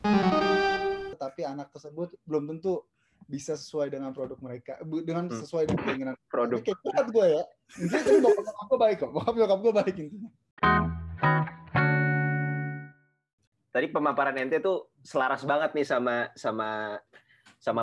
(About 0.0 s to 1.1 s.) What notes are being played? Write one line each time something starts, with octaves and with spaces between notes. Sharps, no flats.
G#3
G3
F#3
D#4
G4